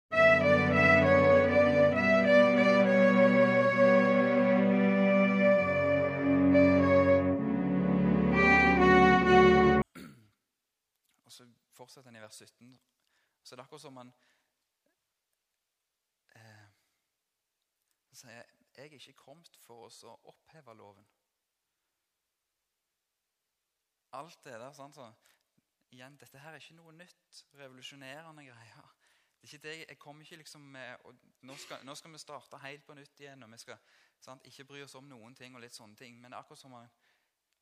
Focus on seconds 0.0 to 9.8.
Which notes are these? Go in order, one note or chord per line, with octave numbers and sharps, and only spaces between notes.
F#2 D3 G3 B3 E5
D5
E5
C#5
D5
B2 G3 B3 E5
D5
D5
C#5
B2 G3 B3
D5
F#2 C#3 F#3
D5
C#5
D2 C#3 F#3 B3
G4
F#4
D2 C#3 F#3 F#4